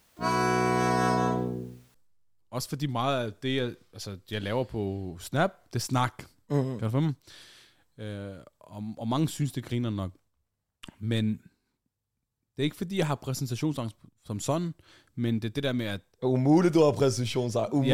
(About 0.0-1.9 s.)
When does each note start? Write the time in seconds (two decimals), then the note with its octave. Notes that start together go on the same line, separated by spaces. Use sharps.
0.20 B1 E4 F#4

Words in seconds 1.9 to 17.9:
også fordi meget af det, jeg, altså, jeg laver på Snap, det er snak. Mm. Kan du mig? Øh, og, og mange synes, det griner nok. Men det er ikke fordi, jeg har præsentationsangst som sådan, men det er det der med, at Umuligt, du har præstation, så umuligt.